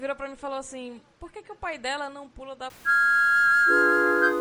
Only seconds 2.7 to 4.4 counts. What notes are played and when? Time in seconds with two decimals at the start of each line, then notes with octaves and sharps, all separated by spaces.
2.85 F6 G#6
3.66 D4 F4 G#4 B4
4.20 D#6 G6